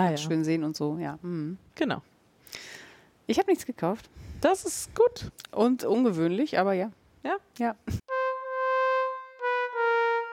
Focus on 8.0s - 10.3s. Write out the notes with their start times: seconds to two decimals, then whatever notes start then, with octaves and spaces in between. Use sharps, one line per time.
8.10 C5
8.43 C5
9.42 B4
9.75 A#4